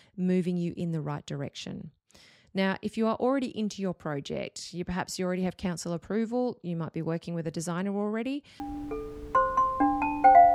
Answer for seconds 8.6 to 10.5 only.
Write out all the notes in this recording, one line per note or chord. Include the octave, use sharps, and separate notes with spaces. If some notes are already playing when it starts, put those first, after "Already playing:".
Already playing: D4
A4
C5 C6
C6
D4
A5
C5 G5
F5